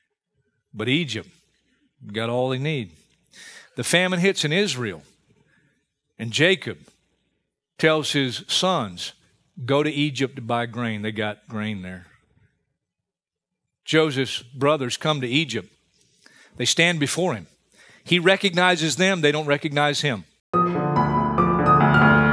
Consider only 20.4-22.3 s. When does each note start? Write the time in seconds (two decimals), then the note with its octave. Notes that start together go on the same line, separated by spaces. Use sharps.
20.54 F3 D#6
20.75 D3
20.96 D2 B5
21.17 D2
21.38 F3 D6
21.59 D3
21.66 D#6
21.80 D2
21.94 F6
22.01 D2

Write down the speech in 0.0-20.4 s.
But Egypt got all they need. The famine hits in Israel, and Jacob tells his sons, Go to Egypt to buy grain. They got grain there. Joseph's brothers come to Egypt. They stand before him. He recognizes them, they don't recognize him.